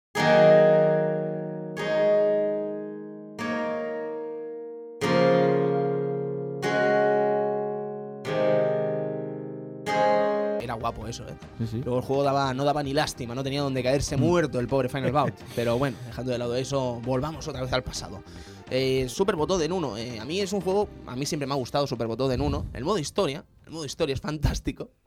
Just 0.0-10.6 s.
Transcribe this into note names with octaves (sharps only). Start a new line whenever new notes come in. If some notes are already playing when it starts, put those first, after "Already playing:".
D#3 F#3 A#3 D#4 G#4
G#3 D#4 G#4 C#5
A#3 D#4 A#4 C#5
C#3 F3 A#3 F4
G#3 C#4 F#4
C3 D#3 G#3
G#3 C#4 G#4 C5